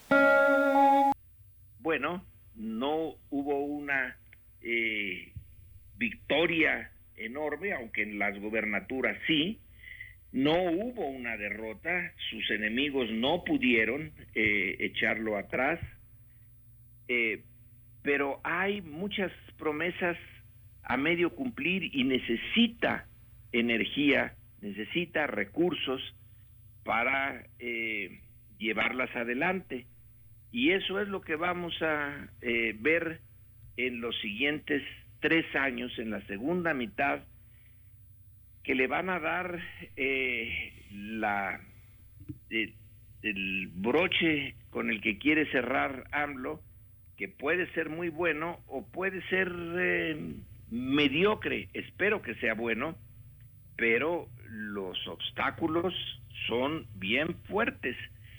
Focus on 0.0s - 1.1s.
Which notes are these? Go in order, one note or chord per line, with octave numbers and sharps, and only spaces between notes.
C#4 D#5 F6
G#5